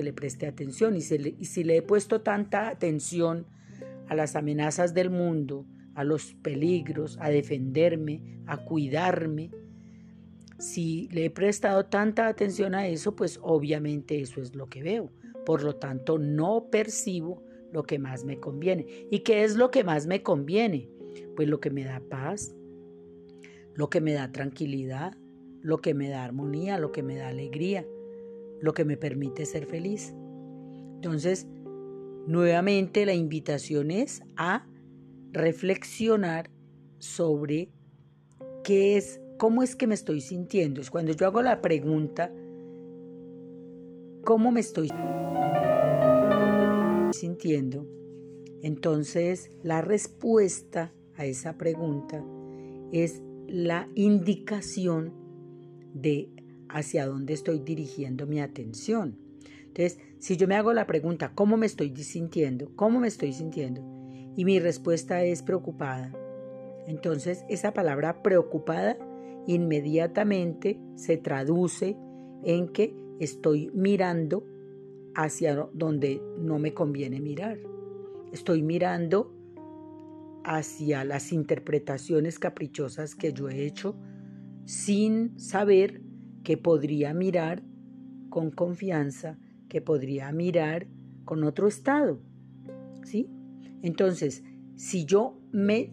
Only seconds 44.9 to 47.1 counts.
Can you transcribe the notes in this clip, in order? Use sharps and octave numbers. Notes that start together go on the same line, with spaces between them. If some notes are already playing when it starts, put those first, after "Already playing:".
Already playing: A#2 E3 F5
C#4
E3
F#5
D3 F5
D5
F#3 D#5
E5
D3
C3 D#5
G#3
D5
G#3
G#3
F3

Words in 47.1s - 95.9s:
sintiendo? Entonces, la respuesta a esa pregunta es la indicación de hacia dónde estoy dirigiendo mi atención. Entonces, si yo me hago la pregunta, ¿cómo me estoy sintiendo? ¿Cómo me estoy sintiendo? Y mi respuesta es preocupada. Entonces, esa palabra preocupada inmediatamente se traduce en que estoy mirando hacia donde no me conviene mirar. Estoy mirando hacia las interpretaciones caprichosas que yo he hecho sin saber que podría mirar con confianza, que podría mirar con otro estado. ¿Sí? Entonces, si yo me